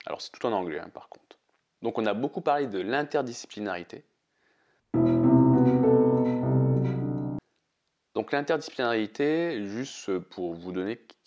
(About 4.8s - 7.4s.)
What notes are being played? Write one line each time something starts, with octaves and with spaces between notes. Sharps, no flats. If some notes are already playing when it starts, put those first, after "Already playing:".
E1 E4
C3 E4
B3 F#4
B2 A4
B2
C2
F#3
D3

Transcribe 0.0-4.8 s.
Alors c'est tout en anglais hein, par contre. Donc on a beaucoup parlé de l'interdisciplinarité.